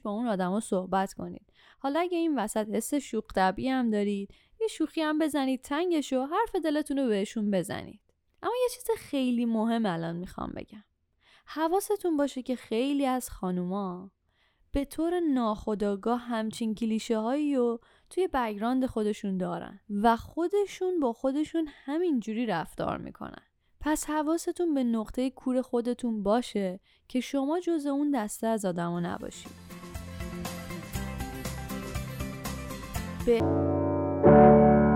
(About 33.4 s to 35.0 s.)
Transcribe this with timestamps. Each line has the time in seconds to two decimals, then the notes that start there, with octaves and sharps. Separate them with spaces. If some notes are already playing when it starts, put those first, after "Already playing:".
Already playing: F#2 D3 A3 E4
34.23 D2 D3 F#3 A3 D4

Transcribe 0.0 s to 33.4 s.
با اون آدما صحبت کنید. حالا اگه این وسط حس شوخ طبعی هم دارید یه شوخی هم بزنید تنگش و حرف دلتون رو بهشون بزنید. اما یه چیز خیلی مهم الان می‌خوام بگم. حواستون باشه که خیلی از خانوما به طور ناخودآگاه همچین کلیشه هایی و توی بگراند خودشون دارن و خودشون با خودشون همینجوری رفتار می‌کنن. پس حواستون به نقطه کور خودتون باشه که شما جز اون دسته از آدما نباشید. به